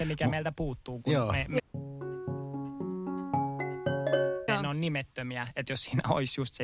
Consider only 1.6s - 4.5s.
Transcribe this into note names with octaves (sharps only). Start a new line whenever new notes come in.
C#3
F#4
C#3
C#4
F#3
C#4
C#3 G#5
F#4 F#5
C#3 C#5
D#5
F#4 C#5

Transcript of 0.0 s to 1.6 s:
mikä meiltä puuttuu, kun Joo. me, me